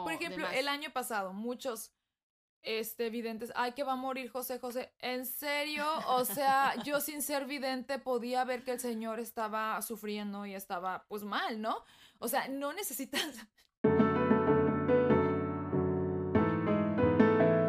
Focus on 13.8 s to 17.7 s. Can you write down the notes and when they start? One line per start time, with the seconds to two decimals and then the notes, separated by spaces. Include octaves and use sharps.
13.84 F#2 D3 F#3 A3 A4
13.99 A3 A4
14.15 B3 B4
14.30 A3 A4
14.46 F#2 D3 F#3 A3 A4
14.67 A3 A4
14.88 B3 B4
15.09 F#2 D3 F#3 A3 A4
15.72 F#2 D3 F#3
16.35 G#2 E3 A3 A4
16.66 G#3 G#4
16.98 G#2 E3 B3 B4
17.20 A3 A4
17.40 E3 E4